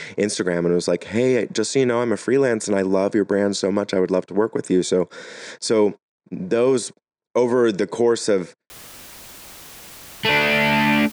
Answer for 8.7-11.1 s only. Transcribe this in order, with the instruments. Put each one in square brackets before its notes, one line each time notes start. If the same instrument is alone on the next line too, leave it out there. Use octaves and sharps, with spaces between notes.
[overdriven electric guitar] A3 D4